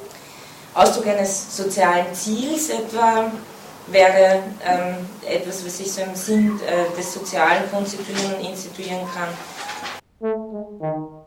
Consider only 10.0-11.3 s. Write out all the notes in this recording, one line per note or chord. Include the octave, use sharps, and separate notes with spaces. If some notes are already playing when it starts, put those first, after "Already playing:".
A3
G#3
D#3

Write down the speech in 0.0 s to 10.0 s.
Ausdruck eines sozialen Ziels etwa wäre ähm, etwas, was ich so im Sinn äh, des Sozialen konstituieren und instituieren kann.